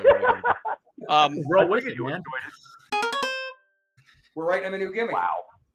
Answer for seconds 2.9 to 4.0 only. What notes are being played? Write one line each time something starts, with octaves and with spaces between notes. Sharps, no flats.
G#4
A#4
C#5
C5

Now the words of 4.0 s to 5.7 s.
We're writing them a new gimmick. Wow.